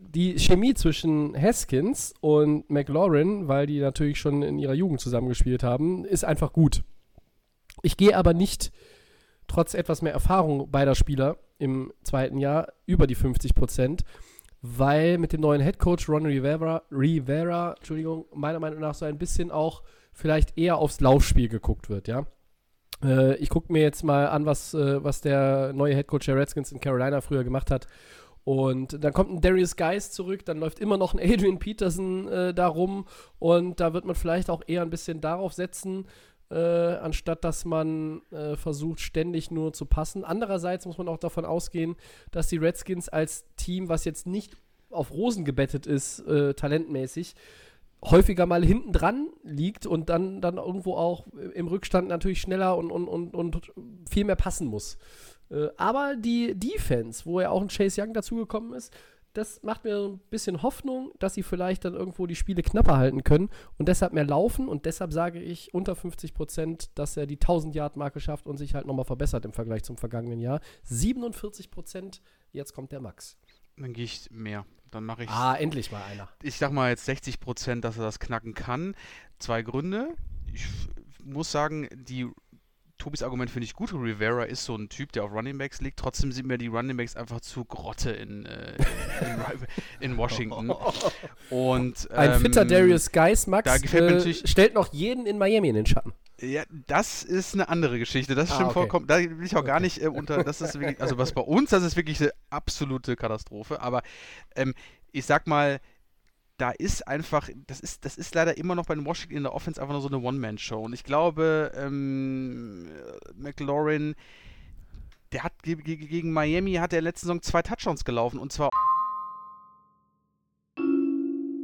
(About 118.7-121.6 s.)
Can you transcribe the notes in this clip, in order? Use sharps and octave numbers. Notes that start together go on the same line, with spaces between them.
C6 D#6
C#4 E4 F4